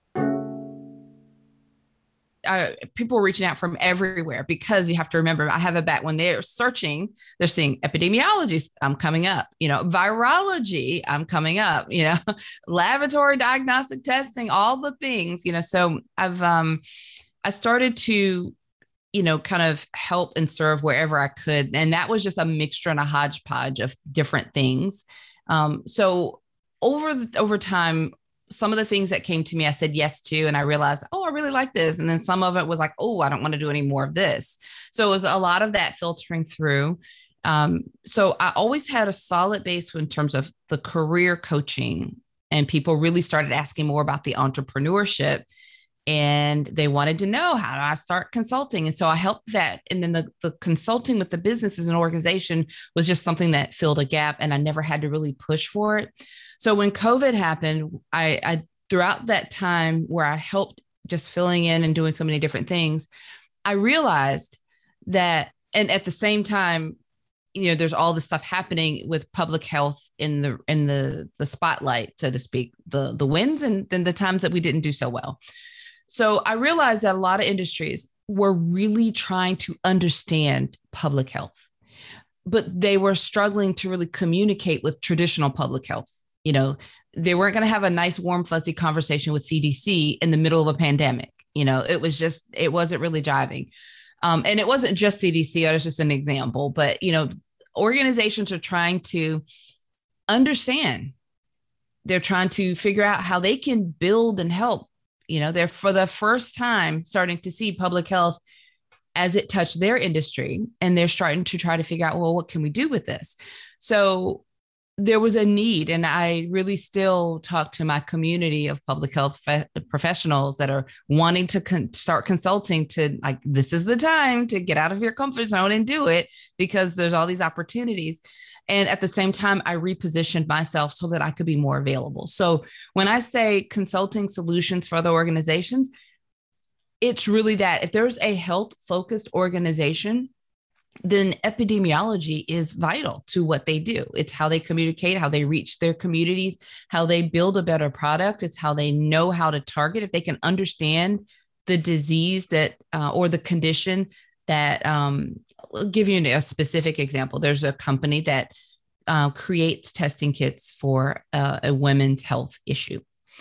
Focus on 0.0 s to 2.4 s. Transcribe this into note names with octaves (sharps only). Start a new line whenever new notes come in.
C#3 A3 F#4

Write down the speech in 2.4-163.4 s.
Uh, people reaching out from everywhere because you have to remember I have a back when they're searching, they're seeing epidemiology. I'm coming up. You know, virology. I'm coming up. You know, laboratory diagnostic testing. All the things. You know, so I've um, I started to you know, kind of help and serve wherever I could. And that was just a mixture and a hodgepodge of different things. Um, so over over time, some of the things that came to me, I said yes to, and I realized, oh, I really like this. And then some of it was like, oh, I don't want to do any more of this. So it was a lot of that filtering through. Um, so I always had a solid base in terms of the career coaching, and people really started asking more about the entrepreneurship. And they wanted to know how do I start consulting? And so I helped that. And then the, the consulting with the businesses and organization was just something that filled a gap, and I never had to really push for it. So when COVID happened, I, I throughout that time where I helped just filling in and doing so many different things, I realized that, and at the same time, you know, there's all this stuff happening with public health in the in the the spotlight, so to speak, the the wins and then the times that we didn't do so well. So I realized that a lot of industries were really trying to understand public health, but they were struggling to really communicate with traditional public health you know, they weren't going to have a nice, warm, fuzzy conversation with CDC in the middle of a pandemic. You know, it was just, it wasn't really jiving. Um, and it wasn't just CDC, that was just an example. But, you know, organizations are trying to understand, they're trying to figure out how they can build and help. You know, they're for the first time starting to see public health as it touched their industry and they're starting to try to figure out well what can we do with this so there was a need and i really still talk to my community of public health fe- professionals that are wanting to con- start consulting to like this is the time to get out of your comfort zone and do it because there's all these opportunities. And at the same time i repositioned myself so that i could be more available. So when i say consulting solutions for other organizations it's really that if there's a health focused organization then epidemiology is vital to what they do. It's how they communicate, how they reach their communities, how they build a better product. It's how they know how to target. If they can understand the disease that uh, or the condition that, um, I'll give you a specific example. There's a company that uh, creates testing kits for uh, a women's health issue.